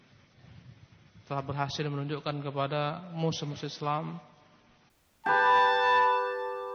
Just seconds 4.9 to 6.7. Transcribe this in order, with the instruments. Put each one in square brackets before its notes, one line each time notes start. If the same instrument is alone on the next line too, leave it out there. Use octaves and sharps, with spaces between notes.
[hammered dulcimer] G4 B4 [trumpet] A5